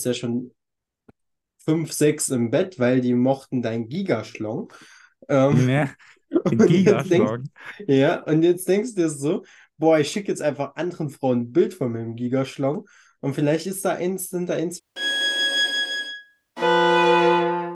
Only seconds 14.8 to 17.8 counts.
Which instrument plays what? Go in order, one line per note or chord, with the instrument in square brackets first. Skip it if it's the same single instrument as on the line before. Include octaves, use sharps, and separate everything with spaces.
[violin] G#6
[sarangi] F3 [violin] B4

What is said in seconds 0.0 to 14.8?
ja schon fünf, sechs im Bett, weil die mochten dein Gigaschlong. Ähm, denkst, Gigaschlag. ja, und jetzt denkst du dir so, boah, ich schicke jetzt einfach anderen Frauen ein Bild von meinem Gigaschlong. Und vielleicht ist da eins, sind da eins